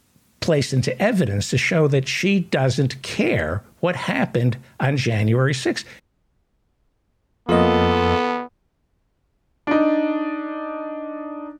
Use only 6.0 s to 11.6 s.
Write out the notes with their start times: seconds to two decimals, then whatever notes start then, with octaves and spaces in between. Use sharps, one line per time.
7.49 F2 A#3 B3 F4 A4 D#5
9.67 D4 D#4